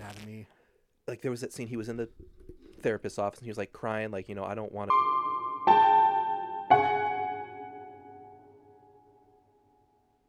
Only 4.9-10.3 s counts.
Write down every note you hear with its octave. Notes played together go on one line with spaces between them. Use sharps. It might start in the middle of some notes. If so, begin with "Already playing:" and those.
Already playing: C6 D6
G5 A5
F#5 G#5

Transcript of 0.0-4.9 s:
out of me. like there was that scene. He was in the therapist's office and he was like crying, like you know, I don't want